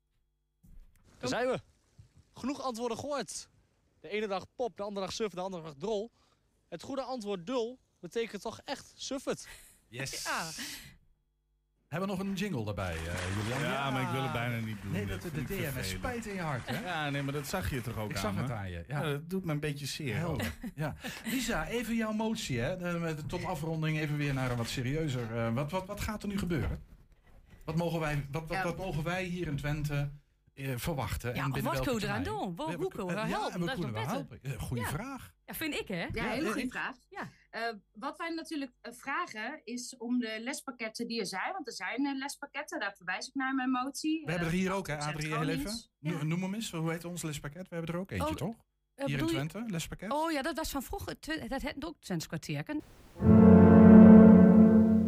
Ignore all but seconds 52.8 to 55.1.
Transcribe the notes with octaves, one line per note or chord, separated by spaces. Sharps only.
F#2 F3 A3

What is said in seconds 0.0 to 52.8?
Daar zijn we. Genoeg antwoorden gehoord. De ene dag pop, de andere dag suff, de andere dag drol. Het goede antwoord dul betekent toch echt suffet. Yes. Ja. Hebben we nog een jingle daarbij, eh, Julian? Ja, maar ik wil het bijna niet doen. Nee, Dat dat de ik DMS spijt in je hart, hè? Ja, nee, maar dat zag je toch ook Ik aan zag me? het aan je, ja. Ja, dat doet me een beetje zeer. Helder. Ja. Lisa, even jouw motie, hè? Tot afronding even weer naar een wat serieuzer. eh, wat, wat, wat gaat er nu gebeuren? Wat mogen wij, wat, wat, Ja. wat mogen wij hier in Twente eh, verwachten? Ja, en of wat kunnen we eraan doen? Waar- We hoe kunnen we ja, helpen? Dat we. Eh, Goeie Ja. vraag. Ja, vind ik, hè? Ja, Ja, hele eh, goede ik- vraag. Ja. Eh, wat wij natuurlijk eh, vragen is om de lespakketten die er zijn, want er zijn eh, lespakketten, daar verwijs ik naar mijn motie. We hebben er hier ook, hè, Adrie heel even. No- Noem hem eens, hoe heet ons lespakket? We hebben er ook eentje, Oh, toch? Hier in Twente, lespakket? Oh ja, dat was van vroeger. Dat had ook Twents kwartierken.